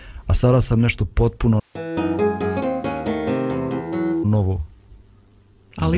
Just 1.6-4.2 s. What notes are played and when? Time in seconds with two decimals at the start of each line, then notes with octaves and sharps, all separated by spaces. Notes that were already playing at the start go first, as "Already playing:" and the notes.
1.75 E3
1.97 F#2 D#4
2.19 G#3 G#4
2.40 F#2 G#4
2.57 C#4
2.62 D#2 C4
2.84 D#2 C#4
3.06 D#3 A3
3.27 C3
3.50 E2
3.71 E2
3.92 F#3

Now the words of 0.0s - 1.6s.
a sada sam nešto potpuno